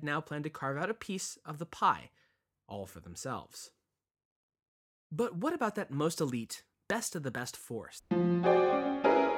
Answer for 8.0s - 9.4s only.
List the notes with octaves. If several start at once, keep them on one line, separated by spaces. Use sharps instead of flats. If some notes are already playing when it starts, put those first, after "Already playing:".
F3
F#4 G#4 C5 D5 G5
C#4
C#4 E4 G#4 A#4 B4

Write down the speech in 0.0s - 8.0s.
now planned to carve out a piece of the pie, all for themselves. But what about that most elite, best of the best force